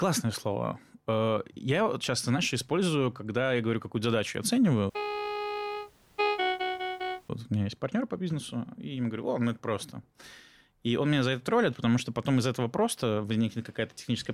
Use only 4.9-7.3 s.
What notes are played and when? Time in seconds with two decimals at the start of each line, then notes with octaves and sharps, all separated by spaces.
4.95 G#4
6.19 G#4
6.39 F#4
6.60 F#4
6.80 F#4
7.00 F#4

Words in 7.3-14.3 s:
Вот у меня есть партнер по бизнесу, и ему говорю, о, ну это просто. И он меня за это троллит, потому что потом из этого просто возникнет какая-то техническая